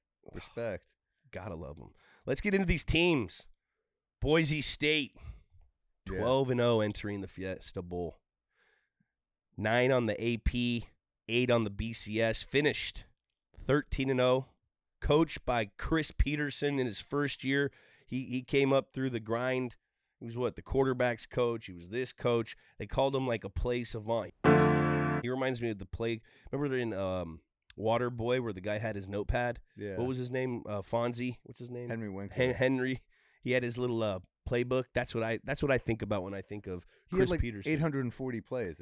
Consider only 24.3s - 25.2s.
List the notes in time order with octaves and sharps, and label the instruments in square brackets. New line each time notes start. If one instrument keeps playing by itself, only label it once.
[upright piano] F2 D3 A3 F4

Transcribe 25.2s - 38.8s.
He reminds me of the play. Remember in um, Water Boy where the guy had his notepad. Yeah. What was his name? Uh, Fonzie. What's his name? Henry Winkler? Hen- Henry. He had his little uh, playbook. That's what I. That's what I think about when I think of he Chris like Petersen. 840 plays.